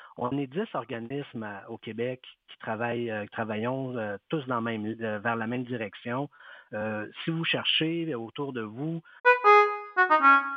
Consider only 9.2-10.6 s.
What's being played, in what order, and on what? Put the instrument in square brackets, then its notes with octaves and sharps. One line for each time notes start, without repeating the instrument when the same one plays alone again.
[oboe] B4
G#4
F#4
D#4
C#4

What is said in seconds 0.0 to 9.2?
On est dix organismes euh, au Québec qui travaillent, euh, travaillons euh, tous dans même, vers la même direction. si vous cherchez autour de vous